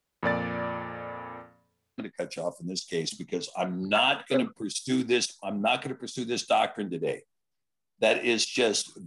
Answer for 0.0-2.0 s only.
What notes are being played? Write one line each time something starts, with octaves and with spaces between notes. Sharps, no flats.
F2 A#2 D5 A6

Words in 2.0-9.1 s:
going to cut you off in this case because I'm not going to pursue this. I'm not going to pursue this doctrine today. That is just